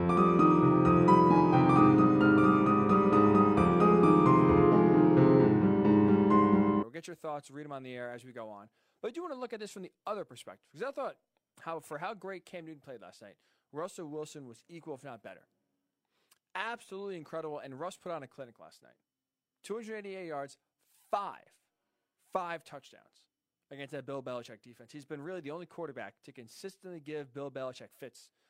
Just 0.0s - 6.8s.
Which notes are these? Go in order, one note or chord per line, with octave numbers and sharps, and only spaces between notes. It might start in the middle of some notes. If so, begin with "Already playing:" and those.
Already playing: F2
D6
G3 D#6
D#3 D#6
C3
F2 D#6
G3 B5
D#3 G#5
C3 G5
D6
G#2 D#6
G3 D#6
G#2 F6
D6
G3 D#6
G#2 D#6
G3 D#6
G#2 D#6
G3 D#6
F2 D6
G#3 D#6
D#3 D6
C3 C6
F2
G#3
D#3
C3
G#2
G3
G#2
G3
G#2 C6
G3